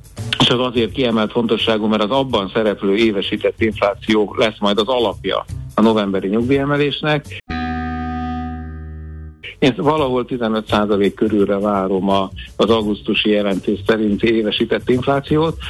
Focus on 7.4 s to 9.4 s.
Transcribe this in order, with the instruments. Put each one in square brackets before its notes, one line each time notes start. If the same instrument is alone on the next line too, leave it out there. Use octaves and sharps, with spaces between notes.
[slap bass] D#2 [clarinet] B3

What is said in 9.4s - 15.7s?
Én valahol 15% körülre várom a, az augusztusi jelentés szerinti évesített inflációt.